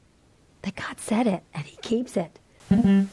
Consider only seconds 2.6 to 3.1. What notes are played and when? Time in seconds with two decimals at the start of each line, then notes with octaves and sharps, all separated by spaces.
2.71 G3
2.78 A#3
2.84 G3